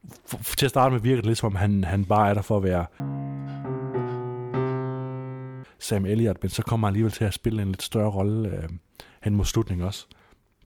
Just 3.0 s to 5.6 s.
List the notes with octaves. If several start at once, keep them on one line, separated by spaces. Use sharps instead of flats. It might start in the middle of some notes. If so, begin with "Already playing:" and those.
Already playing: C#2 C#3
C3
B2
C3